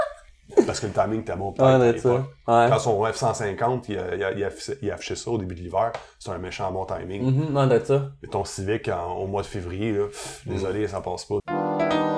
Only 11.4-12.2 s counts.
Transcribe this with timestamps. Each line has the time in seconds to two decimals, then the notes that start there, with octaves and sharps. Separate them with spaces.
11.48 D#3 G3 B3 D4 F4
11.79 E4
11.91 D#4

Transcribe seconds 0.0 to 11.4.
Parce que le timing était bon pour Ouais. Quand son F-150, il, a- il, a- ça au début de l'hiver, c'est un méchant bon timing. Non, d'être ça. Et ton Civic, en- au mois de février, là, pff, désolé, ça passe pas.